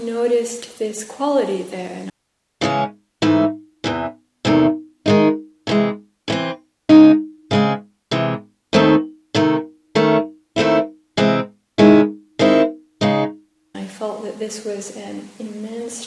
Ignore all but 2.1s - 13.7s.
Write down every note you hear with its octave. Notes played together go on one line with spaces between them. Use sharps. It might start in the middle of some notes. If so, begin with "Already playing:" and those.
C#3 E3 G#3 C#4
G#2 E3 A3 D#4
E2 C3 E3
E2 C3 D#3 A3
D#3 G#3 D#4
C3 E3 G#3
C3 E3 C4
C#3 G#3 D#4
C#3 G#3 C4
C3 E3 G#3
D#2 D#3 A3 C4 D#4
C3 D#3 A3
F#2 D#3 A3 C#4
D#2 D#3 A3 C4 E4
C3 E3 G#3 C4
C3 D#3 G#3 C#4 E4
D#3 G#3 C4 E4
C#3 G#3 D#4